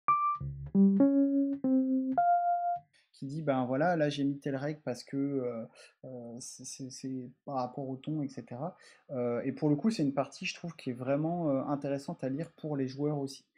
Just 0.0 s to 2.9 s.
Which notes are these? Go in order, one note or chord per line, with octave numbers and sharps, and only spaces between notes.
D6
C#2
G3
C#4
C4
F5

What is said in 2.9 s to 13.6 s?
qui dit ben voilà là j'ai mis telle règle parce que c'est par rapport au ton etc et pour le coup c'est une partie je trouve qui est vraiment intéressante à lire pour les joueurs aussi.